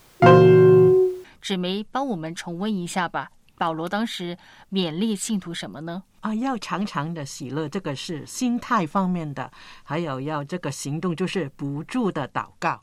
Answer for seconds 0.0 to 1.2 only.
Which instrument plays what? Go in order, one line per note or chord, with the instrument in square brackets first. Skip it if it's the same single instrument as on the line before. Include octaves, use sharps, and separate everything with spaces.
[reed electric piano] A#2 C#3 E3 [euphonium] F#4 [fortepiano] C5 F5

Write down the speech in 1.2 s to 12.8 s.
纸梅帮我们重温一下吧。保罗当时勉励信徒什么呢？啊，要常常的喜乐，这个是心态方面的；还有要这个行动，就是不住的祷告。